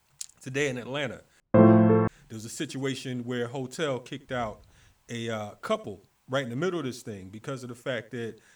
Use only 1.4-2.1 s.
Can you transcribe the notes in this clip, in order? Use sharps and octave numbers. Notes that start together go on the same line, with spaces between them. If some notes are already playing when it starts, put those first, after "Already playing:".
A2 F3 A3 C5
A4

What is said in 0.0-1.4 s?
today in Atlanta.